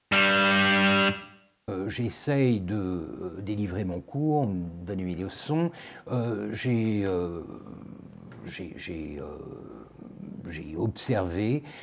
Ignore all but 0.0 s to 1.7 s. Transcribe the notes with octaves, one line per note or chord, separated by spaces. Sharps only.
G2 G3